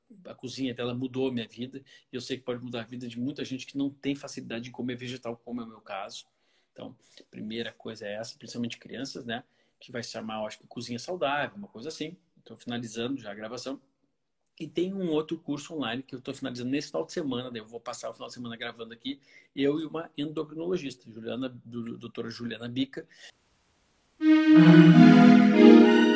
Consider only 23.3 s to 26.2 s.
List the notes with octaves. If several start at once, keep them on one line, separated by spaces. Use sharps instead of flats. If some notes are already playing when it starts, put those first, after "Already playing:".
D#4
E3 F3 D#4 F#6
G#3 B3 F5
A#3 D#4 F4 G#4
A#5 F#6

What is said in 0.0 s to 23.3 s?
a cozinha dela mudou a minha vida e eu sei que pode mudar a vida de muita gente que não tem facilidade de comer vegetal, como é o meu caso. Então, primeira coisa é essa, principalmente crianças, né? Que vai se chamar, eu acho que cozinha saudável, uma coisa assim. Estou finalizando já a gravação. E tem um outro curso online que eu estou finalizando nesse final de semana, daí eu vou passar o final de semana gravando aqui, eu e uma endocrinologista, Juliana, do, doutora Juliana Bica,